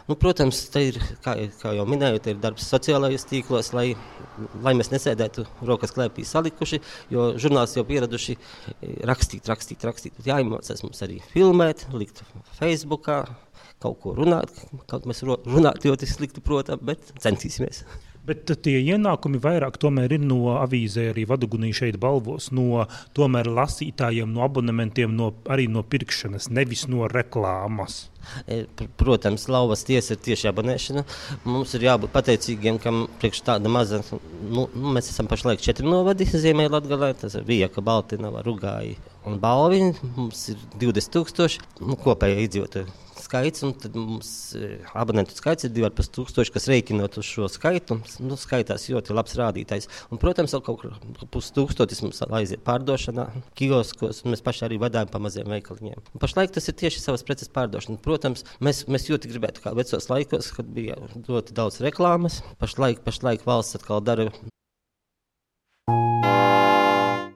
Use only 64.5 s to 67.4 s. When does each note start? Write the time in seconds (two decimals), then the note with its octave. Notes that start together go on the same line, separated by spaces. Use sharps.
65.88 A#2 G#5
66.23 G2 F4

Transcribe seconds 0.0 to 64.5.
Nu, protams, te ir, kā, kā jau minēju, ir darbs sociālajos tīklos, lai, lai mēs nesēdētu rokas klēpī salikuši, jo žurnālisti žurnālisti jau pieraduši eh, rakstīt, rakstīt, rakstīt. Jāiemācās mums arī filmēt, likt Facebookā, kaut ko runāt. Kaut mēs runāt ļoti slikti, protams, bet centīsimies. Bet tie ienākumi vairāk ir no avīzē, arī vadugunī šeit balvos, no lasītājiem, no abonementiem, no, arī no pirkšanas, nevis no reklāmas. E, protams, lauvas tiesa ir tieši abonēšana. Mums ir jābūt pateicīgiem, ka priekš tāda maza, nu, nu mēs esam pašlaik četri novadi Ziemeļlatgalē, tas ir Vieka, Baltinava, Rugāji un Balviņi. Mums ir 20 tūkstoši nu, kopēja iedzīvotāju skaits, un tad mums e, abonentu skaits ir 2,5 tūkstoši, kas rēķinot uz šo skaitu, nu, skaitās ļoti labs rādītājs. Un, protams, vēl kaut kur pustūkstotis mums aiziet pārdošanā, kioskos, un mēs paši arī vadām pa maziem veikaliņiem. Un pašlaik tas ir tieši savas preces pārdošana. Protams, mēs, mēs ļoti gribētu, kā vecos laikos, kad bija ļoti daudz reklāmas. Pašlaik, pašlaik valsts atkal dara,